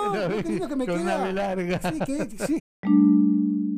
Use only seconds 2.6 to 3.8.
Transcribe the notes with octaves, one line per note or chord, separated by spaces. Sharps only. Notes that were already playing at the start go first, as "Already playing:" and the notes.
G3 A3 D4